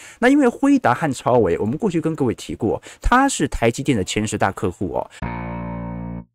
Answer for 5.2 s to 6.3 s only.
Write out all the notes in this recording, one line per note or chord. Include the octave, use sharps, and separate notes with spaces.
A#1 A#2